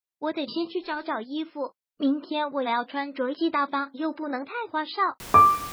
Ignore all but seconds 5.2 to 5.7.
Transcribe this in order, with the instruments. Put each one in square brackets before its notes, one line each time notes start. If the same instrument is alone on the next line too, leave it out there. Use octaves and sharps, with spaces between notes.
[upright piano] D6